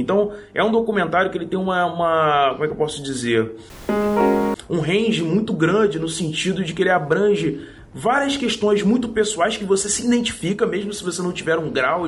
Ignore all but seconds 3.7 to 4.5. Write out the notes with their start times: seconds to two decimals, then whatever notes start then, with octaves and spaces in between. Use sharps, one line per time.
3.89 G#3
4.16 C#4 F#4 A#4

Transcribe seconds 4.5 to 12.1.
um range muito grande no sentido de que ele abrange várias questões muito pessoais que você se identifica, mesmo se você não tiver um grau